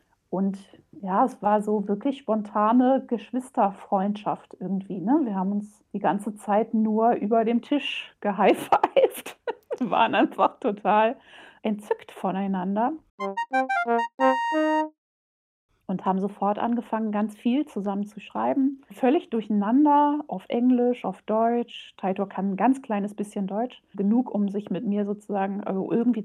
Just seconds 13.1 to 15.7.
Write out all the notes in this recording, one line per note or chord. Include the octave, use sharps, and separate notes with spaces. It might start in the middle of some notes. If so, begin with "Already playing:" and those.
G3 C6
A#5
C4 G5
G5
F5
A#3
A#5
C4 A#5
D#4